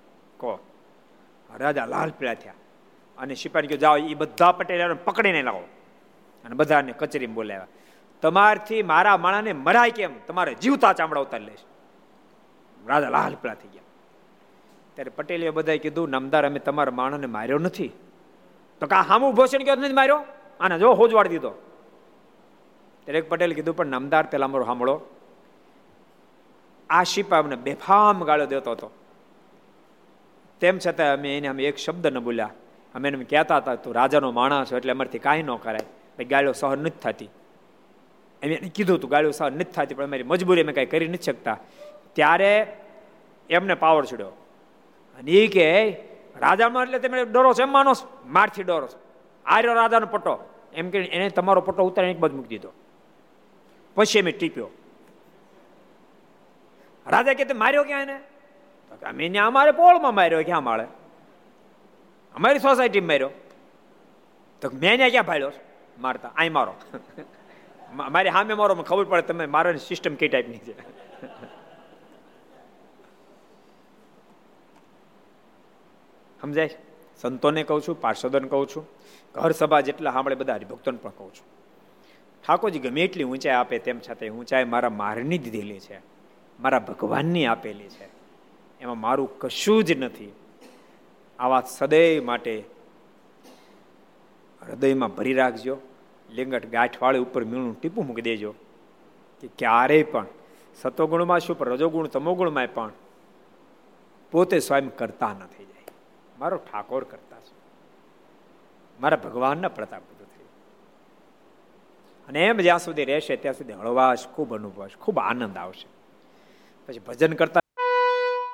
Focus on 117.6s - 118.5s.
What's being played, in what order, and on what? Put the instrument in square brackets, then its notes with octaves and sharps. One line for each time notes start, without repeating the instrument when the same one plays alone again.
[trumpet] B4